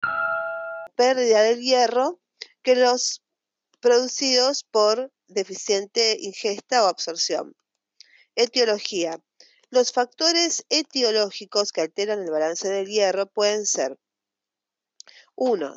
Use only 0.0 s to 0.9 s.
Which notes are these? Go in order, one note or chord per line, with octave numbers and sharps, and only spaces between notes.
E5 G#5 E6 F6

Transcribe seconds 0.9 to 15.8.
pérdida del hierro que los producidos por deficiente ingesta o absorción. Etiología. Los factores etiológicos que alteran el balance del hierro pueden ser 1.